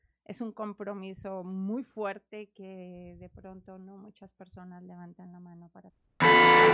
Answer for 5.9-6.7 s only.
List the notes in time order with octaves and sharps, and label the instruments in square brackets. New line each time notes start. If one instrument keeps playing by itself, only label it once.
[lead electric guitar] E2 A4 [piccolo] B5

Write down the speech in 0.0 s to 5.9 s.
es un compromiso muy fuerte que de pronto no muchas personas levantan la mano para